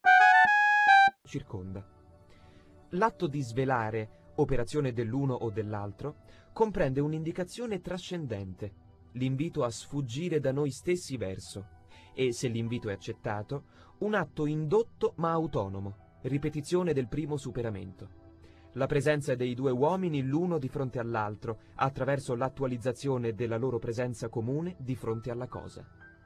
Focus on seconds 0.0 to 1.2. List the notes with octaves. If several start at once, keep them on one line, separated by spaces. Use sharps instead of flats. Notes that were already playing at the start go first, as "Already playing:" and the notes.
F#5 G5
G#5
A5
G#5
G5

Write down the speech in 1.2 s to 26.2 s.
circonda. L'atto di svelare, operazione dell'uno o dell'altro, comprende un'indicazione trascendente, l'invito a sfuggire da noi stessi verso, e, se l'invito è accettato, un atto indotto ma autonomo ripetizione del primo superamento. La presenza dei due uomini l'uno di fronte all'altro, attraverso l'attualizzazione della loro presenza comune di fronte alla cosa.